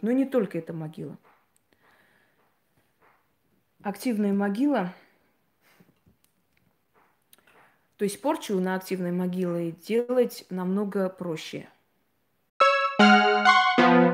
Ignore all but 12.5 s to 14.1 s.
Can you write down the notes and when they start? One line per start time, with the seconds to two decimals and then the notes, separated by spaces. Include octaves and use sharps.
12.60 C#5 E6
12.99 G#3 F#5 F6
13.45 F#5 C6 C#6
13.78 F3 B3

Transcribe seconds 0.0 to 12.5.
Но не только эта могила. Активная могила, то есть порчу на активной могиле делать намного проще.